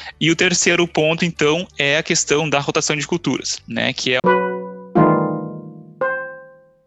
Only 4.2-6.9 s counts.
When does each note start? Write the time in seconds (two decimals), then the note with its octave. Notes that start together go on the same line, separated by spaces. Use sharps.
4.24 F#3 B4
4.95 D#3 E3 G3 A3 D#4 F4
6.01 C5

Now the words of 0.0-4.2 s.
E o terceiro ponto, então, é a questão da rotação de culturas, né, que é